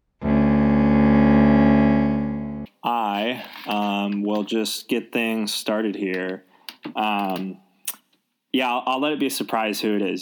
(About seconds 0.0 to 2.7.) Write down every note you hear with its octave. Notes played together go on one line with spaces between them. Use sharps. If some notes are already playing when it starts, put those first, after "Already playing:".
D2 C#4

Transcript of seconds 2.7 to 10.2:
I um, will just get things started here. Um, yeah, I'll, I'll, let it be a surprise who it is.